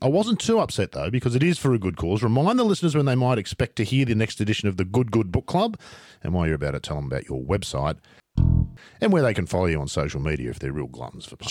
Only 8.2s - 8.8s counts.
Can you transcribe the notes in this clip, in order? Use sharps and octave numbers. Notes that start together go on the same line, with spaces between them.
E1